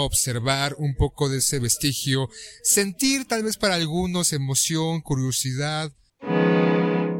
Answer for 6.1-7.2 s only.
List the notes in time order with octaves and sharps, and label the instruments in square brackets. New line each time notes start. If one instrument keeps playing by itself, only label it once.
[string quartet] D#3 F3 G#3 B3 C#4